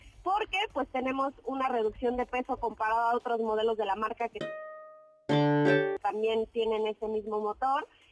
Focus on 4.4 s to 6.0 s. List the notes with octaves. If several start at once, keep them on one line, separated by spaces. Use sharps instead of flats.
D#5
D3 C6 D6
G4 C#5 G5 A5